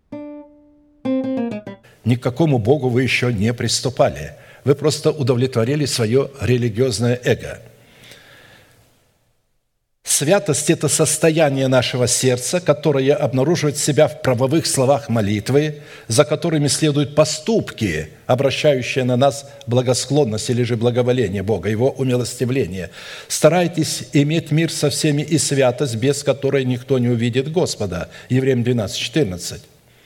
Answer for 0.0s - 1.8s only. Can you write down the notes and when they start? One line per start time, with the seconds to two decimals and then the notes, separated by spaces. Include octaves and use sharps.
0.12 D4
1.05 C4
1.24 C4
1.37 A#3
1.51 G#3
1.67 G3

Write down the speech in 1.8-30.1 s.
ни к какому Богу вы еще не приступали. Вы просто удовлетворили свое религиозное эго– Святость– это состояние нашего сердца, которое обнаруживает себя в правовых словах молитвы, за которыми следуют поступки, обращающие на нас благосклонность или же благоволение Бога, Его умилостивление. Старайтесь иметь мир со всеми и святость, без которой никто не увидит Господа. Евреям 12, 14.